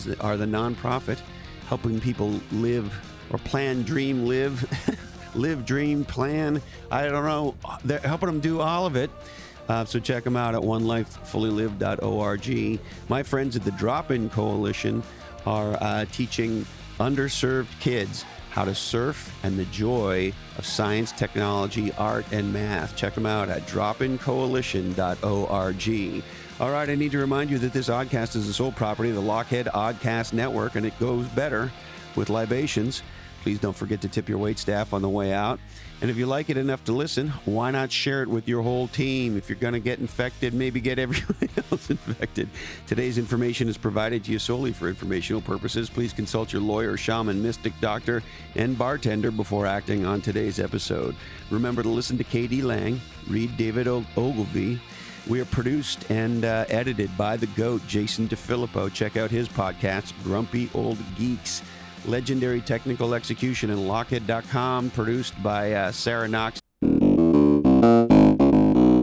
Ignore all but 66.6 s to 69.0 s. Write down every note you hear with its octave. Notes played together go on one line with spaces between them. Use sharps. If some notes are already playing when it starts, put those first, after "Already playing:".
D#1
G1
E2
D2
C2
A#2
G#1
C#2
G#1
B1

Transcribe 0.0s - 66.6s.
the, are the nonprofit helping people live or plan, dream, live, live, dream, plan. I don't know. They're helping them do all of it. Uh, so check them out at onelifefullylive.org. My friends at the Drop In Coalition are uh, teaching underserved kids how to surf and the joy of science, technology, art, and math. Check them out at dropincoalition.org. All right, I need to remind you that this oddcast is the sole property of the Lochhead Oddcast Network, and it goes better with libations. Please don't forget to tip your wait staff on the way out. And if you like it enough to listen, why not share it with your whole team? If you're going to get infected, maybe get everyone else infected. Today's information is provided to you solely for informational purposes. Please consult your lawyer, shaman, mystic, doctor, and bartender before acting on today's episode. Remember to listen to K.D. Lang, read David Ogilvy, we are produced and uh, edited by the GOAT, Jason DeFilippo. Check out his podcast, Grumpy Old Geeks. Legendary technical execution in Lochhead.com, produced by uh, Sarah Knox